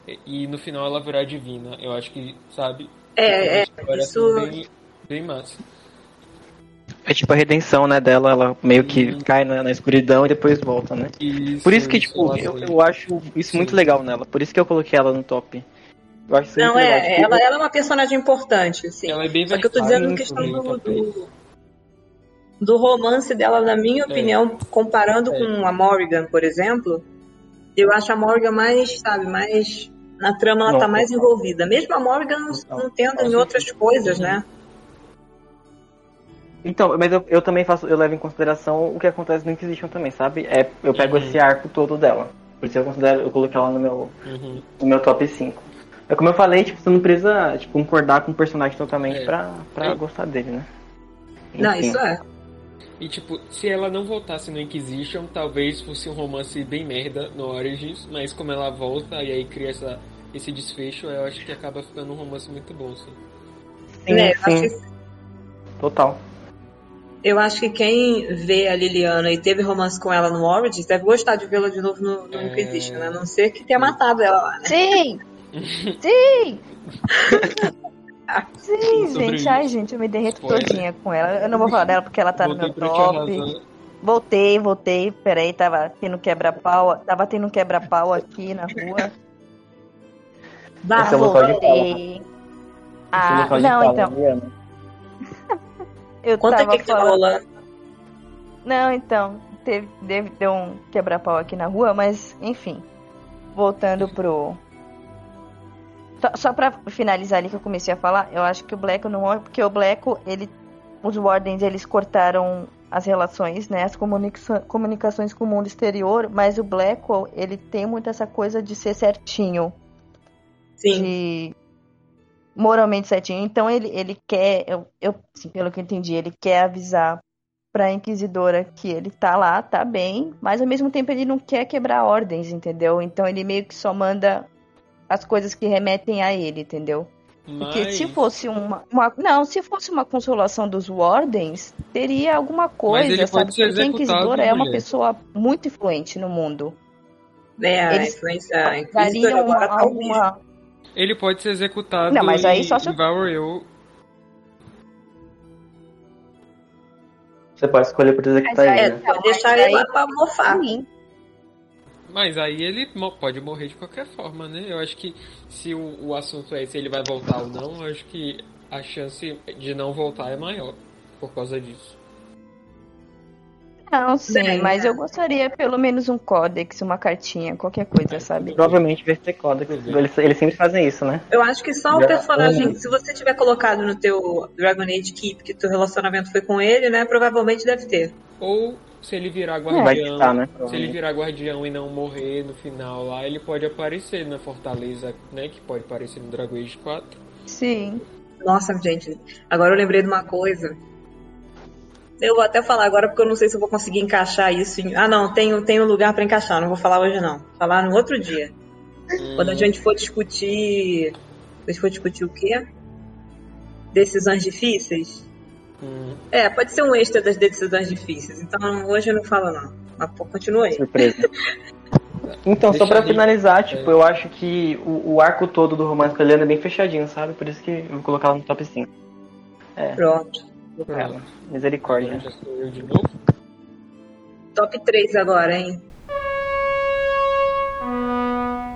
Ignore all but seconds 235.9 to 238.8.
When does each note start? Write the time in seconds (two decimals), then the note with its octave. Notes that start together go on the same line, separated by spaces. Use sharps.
236.11 C#5
237.82 B3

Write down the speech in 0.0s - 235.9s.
e no final ela virar divina. Eu acho que, sabe? É, é, história, isso- assim, bem, bem massa. É tipo a redenção, né, dela, ela meio que Uhum. cai na, na escuridão e depois volta, né? Isso, Por isso que, tipo, ela eu, eu acho isso muito Sim. legal nela. Por isso que eu coloquei ela no top. Eu acho isso Não, muito legal. é, Tipo, ela, ela é uma personagem importante, assim. Ela é bem Só que eu tô versátil, dizendo questão do, do, do romance dela, na minha opinião, comparando É. com a Morrigan, por exemplo, eu acho a Morrigan mais, sabe, mais. Na trama ela Não, tá mais total. envolvida. Mesmo a Morrigan não, não tendo em outras coisas, Uhum. né? Então, mas eu, eu também faço, eu levo em consideração o que acontece no Inquisition também, sabe? É, eu pego Uhum. esse arco todo dela. Por isso eu considero, eu coloquei ela no meu, Uhum. no meu top 5. É como eu falei, tipo, você não precisa tipo, concordar com o personagem totalmente É. pra, pra É. gostar dele, né? Não, Enfim. isso é. E tipo, se ela não voltasse no Inquisition, talvez fosse um romance bem merda no Origins, mas como ela volta e aí cria essa, esse desfecho, eu acho que acaba ficando um romance muito bom, assim. Sim, Né, eu, sim, acho que, total. eu acho que quem vê a Liliana e teve romance com ela no Origins deve gostar de vê-la de novo no, no É. Inquisition, né? A não ser que tenha matado ela lá, né? Sim! Sim! Sim, Sobre gente. isso. Ai, gente, eu me derreto Spoiler. todinha com ela. Eu não vou falar dela porque ela tá no Voltei meu pra te top. arrasar. Voltei, voltei. Peraí, tava tendo quebra-pau. Tava tendo quebra-pau aqui na rua. Bah, é de Voltei. Ah, de não, então. Mariana. Eu Conta tava o que, tá falando. rolando. Não, então, teve, deve, deu um quebra-pau aqui na rua, mas enfim. Voltando pro. Só, pra finalizar ali que eu comecei a falar, eu acho que o Blacko não é. Porque o Blacko, ele. Os Wardens, eles cortaram as relações, né? As comunica comunicações com o mundo exterior, mas o Blackwell, ele tem muito essa coisa de ser certinho. Sim. de moralmente certinho. Então ele, ele quer, eu, eu assim, pelo que eu entendi, ele quer avisar pra Inquisidora que ele tá lá, tá bem, mas ao mesmo tempo ele não quer quebrar ordens, entendeu? Então ele meio que só manda as coisas que remetem a ele, entendeu? Porque Mas, se fosse uma, uma- Não, se fosse uma consolação dos Wardens, teria alguma coisa, ele sabe? pode ser Porque a executado, Inquisidora é uma mulher. pessoa muito influente no mundo. É, a Eles influência uma, tá alguma. ele pode ser executado Não, mas aí em, só se eu- em Valorel. Você pode escolher por executar É, ele, né? pode deixar ele lá pra mofar. Sim. Mas aí ele pode morrer de qualquer forma, né? Eu acho que se o, o assunto é se ele vai voltar ou não, eu acho que a chance de não voltar é maior por causa disso. Não, sim, Bem, mas né? eu gostaria pelo menos um códex, uma cartinha, qualquer coisa, sabe? Provavelmente vai ter códex. Eles, eles sempre fazem isso, né? Eu acho que só o personagem, se você tiver colocado no teu Dragon Age Keep que teu relacionamento foi com ele, né, provavelmente deve ter. Ou se ele virar Vai guardião, estar, né? se ele virar guardião e não morrer no final lá, ele pode aparecer na Fortaleza, né? Que pode aparecer no Dragon Age 4. Sim. Nossa, gente, agora eu lembrei de uma coisa. Eu vou até falar agora porque eu não sei se eu vou conseguir encaixar isso em... Ah, não, tenho, tenho lugar pra encaixar, não vou falar hoje não. Vou falar no outro dia. Quando a gente for discutir. A gente for discutir o quê? Decisões difíceis? É, pode ser um extra das decisões difíceis. Então hoje eu não falo não. Mas pô, continua aí. Surpresa. Então, só pra finalizar, tipo, É. eu acho que o, o arco todo do romance com a Helena é bem fechadinho, sabe? Por isso que eu vou colocar ela no top 5. Pronto. Ela. Misericórdia. já sou eu de novo. Top 3 agora, hein?